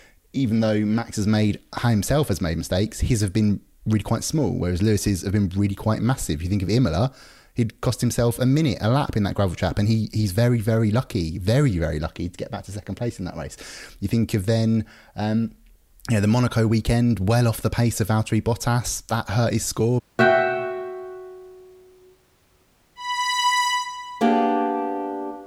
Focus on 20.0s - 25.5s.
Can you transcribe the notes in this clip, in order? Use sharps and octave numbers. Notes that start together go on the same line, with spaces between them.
F#4 E5 G5
B5
A#3 B3 D4 G4 G#4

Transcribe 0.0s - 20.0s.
even though max has made himself has made mistakes his have been really quite small whereas lewis's have been really quite massive. You think of imola he'd cost himself a minute, a lap in that gravel trap, and he he's very very lucky, very very lucky to get back to second place in that race. You think of then. Um, yeah, the Monaco weekend, well off the pace of Valtteri Bottas, that hurt his score